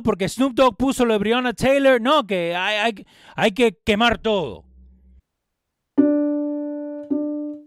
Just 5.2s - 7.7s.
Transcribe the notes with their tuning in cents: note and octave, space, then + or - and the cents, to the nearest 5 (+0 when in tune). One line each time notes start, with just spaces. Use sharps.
D4 +0
D4 +20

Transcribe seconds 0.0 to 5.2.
porque Snoop Dogg puso lo de Breonna Taylor, no, que hay, hay, que quemar todo.